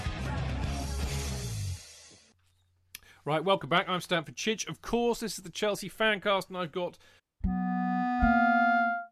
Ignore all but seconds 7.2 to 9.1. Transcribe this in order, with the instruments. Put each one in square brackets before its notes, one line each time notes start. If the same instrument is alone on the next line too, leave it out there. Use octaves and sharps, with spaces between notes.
[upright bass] F#3 [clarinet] B3
[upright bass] A#3 [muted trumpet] F5